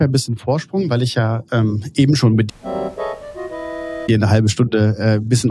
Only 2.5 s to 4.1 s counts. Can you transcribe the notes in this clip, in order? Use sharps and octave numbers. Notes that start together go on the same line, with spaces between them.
D#2 F#3 G3 A#3 C4 E5
G#4 A4 B4 C#5 D#5 E5
D5
F4 F#4 D#5
E4 B4 D#5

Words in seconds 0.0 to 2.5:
ja ein bisschen Vorsprung, weil ich ja ähm, eben schon mit